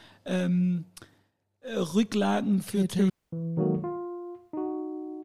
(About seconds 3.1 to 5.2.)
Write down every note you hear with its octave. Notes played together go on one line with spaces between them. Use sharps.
E3
D#3 F#3 G#3 A#3 F#4 A4
F4
D#4 F#4